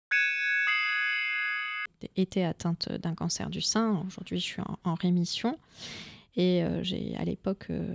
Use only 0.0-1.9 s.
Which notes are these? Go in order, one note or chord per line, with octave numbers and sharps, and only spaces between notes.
F#6 G#6 C#7 D#7 E7
D#6 C7 F#7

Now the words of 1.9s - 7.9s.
été atteinte d'un cancer du sein. Aujourd'hui, je suis en, rémission. Et j'ai à l'époque,